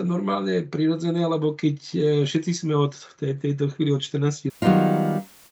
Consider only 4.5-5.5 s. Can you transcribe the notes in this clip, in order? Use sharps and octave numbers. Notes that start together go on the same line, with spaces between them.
D#3 F#3 G3 B3 D#4 F4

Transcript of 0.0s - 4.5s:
normálne prirodzené, lebo keď e, všetci sme od tej, tejto chvíli od 14